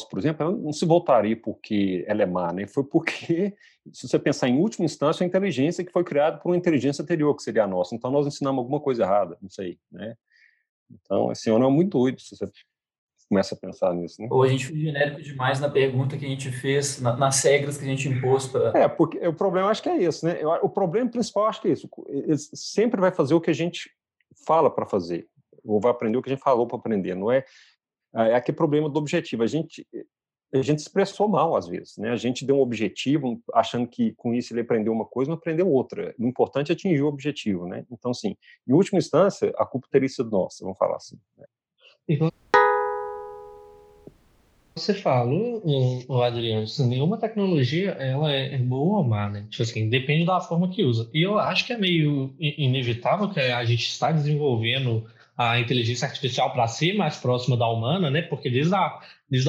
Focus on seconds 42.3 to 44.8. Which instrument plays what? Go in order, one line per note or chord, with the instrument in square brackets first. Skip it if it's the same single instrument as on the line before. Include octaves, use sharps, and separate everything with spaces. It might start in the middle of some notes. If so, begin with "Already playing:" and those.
[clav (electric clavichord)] G#4 B4 A#5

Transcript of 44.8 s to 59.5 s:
você falou, Adriano, assim, nenhuma tecnologia ela é, é boa ou má, né? Tipo assim, depende da forma que usa. E eu acho que é meio inevitável que a gente está desenvolvendo a inteligência artificial para ser mais próxima da humana, né? Porque desde, a, desde